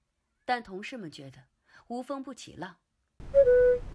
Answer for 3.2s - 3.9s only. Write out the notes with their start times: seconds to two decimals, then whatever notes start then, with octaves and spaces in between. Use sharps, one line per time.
3.34 C#5
3.44 B4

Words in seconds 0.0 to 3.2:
但同事们觉得无风不起浪，